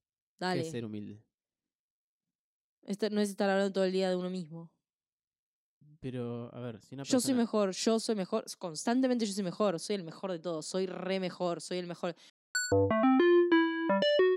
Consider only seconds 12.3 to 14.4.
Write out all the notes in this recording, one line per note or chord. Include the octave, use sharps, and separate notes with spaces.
F#6
G2
A3
C4
F4
E4
G3
D5
F#4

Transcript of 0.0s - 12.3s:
¿Qué dale, es ser humilde? esto no es estar hablando todo el día de uno mismo. Pero, a ver, si una Yo soy persona- mejor, yo soy mejor, constantemente yo soy mejor, soy el mejor de todos, soy re mejor, soy el mejor.